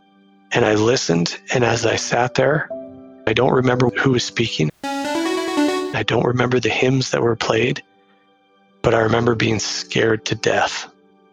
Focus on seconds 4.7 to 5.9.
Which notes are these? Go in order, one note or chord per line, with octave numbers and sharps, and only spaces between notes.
C#4
D4
E4
F#4
E4
F#4
D4
F#4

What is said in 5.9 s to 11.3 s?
I don't remember the hymns that were played, but I remember being scared to death